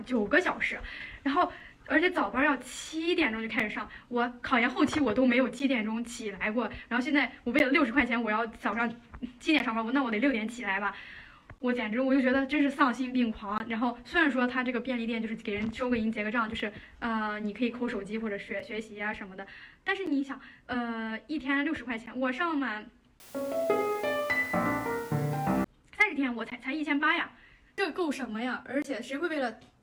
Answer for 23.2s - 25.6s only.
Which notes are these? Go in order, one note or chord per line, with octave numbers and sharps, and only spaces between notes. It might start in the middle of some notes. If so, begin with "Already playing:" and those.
C#4
E5
G#4
D5
B6
A#1
D4
A#4
D3
G5
C2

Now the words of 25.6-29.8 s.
三十天我才才一千八呀，这够什么呀？而且谁会为了？